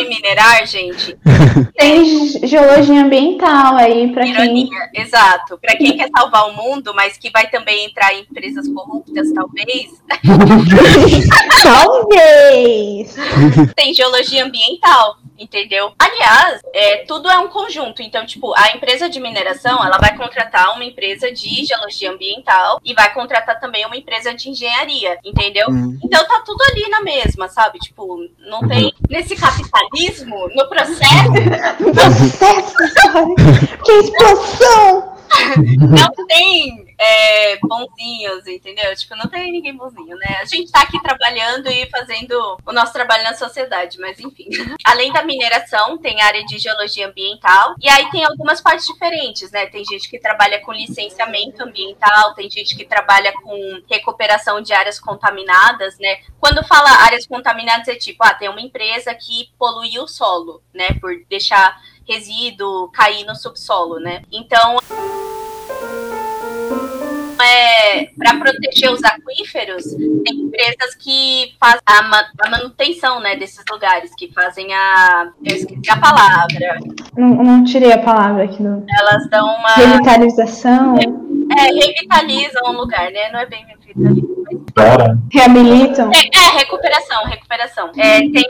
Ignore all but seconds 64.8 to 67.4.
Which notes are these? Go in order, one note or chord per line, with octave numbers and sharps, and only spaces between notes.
A4
G4
A4
C5
A#3 A#4
A4
A#3 A#4
C4 C5
D4 D5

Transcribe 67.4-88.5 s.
é para proteger os aquíferos, tem empresas que fazem a, ma a, manutenção, né, desses lugares, que fazem a eu esqueci a palavra. Não, não tirei a palavra aqui do. Elas dão uma revitalização. É, revitalizam o lugar, né? Não é bem revitalizam. Pera. Reabilitam? É, é, recuperação, recuperação. É, tem